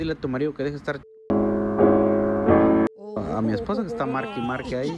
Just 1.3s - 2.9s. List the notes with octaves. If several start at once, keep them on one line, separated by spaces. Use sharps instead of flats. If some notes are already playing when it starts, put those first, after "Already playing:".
Already playing: G#1 G#2 G#3 C#4 E4
G#1 G#2 G#3 C#4 E4
A1 A2 F#3 A3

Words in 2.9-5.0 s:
a mi esposa que está marque y marque ahí.